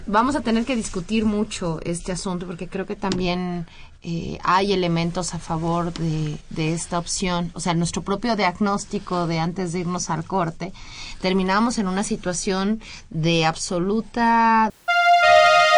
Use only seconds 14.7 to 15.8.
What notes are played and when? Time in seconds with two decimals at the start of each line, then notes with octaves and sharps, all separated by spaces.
14.88 F5
15.22 D#5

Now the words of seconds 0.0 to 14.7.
vamos a tener que discutir mucho este asunto porque creo que también eh, hay elementos a favor de, de esta opción. O sea, nuestro propio diagnóstico de antes de irnos al corte, terminamos en una situación de absoluta,